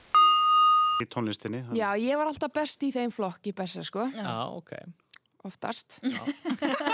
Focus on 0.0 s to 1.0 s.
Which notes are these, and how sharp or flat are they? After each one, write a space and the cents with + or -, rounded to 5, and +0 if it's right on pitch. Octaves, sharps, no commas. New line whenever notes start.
D#6 -5